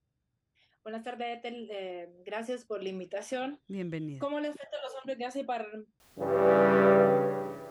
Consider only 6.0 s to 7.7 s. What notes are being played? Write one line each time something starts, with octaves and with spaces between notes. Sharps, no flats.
G2 C#3 E3 G3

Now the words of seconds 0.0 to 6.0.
Buenas tardes, Ethel. Eh, gracias por la invitación. Bienvenido. ¿Cómo le afecta a los hombres de hace para